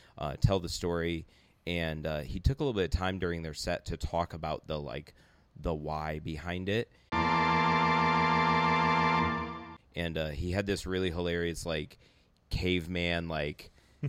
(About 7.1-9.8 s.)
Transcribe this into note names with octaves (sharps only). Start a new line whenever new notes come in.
E2 A#3 A5 C6 D6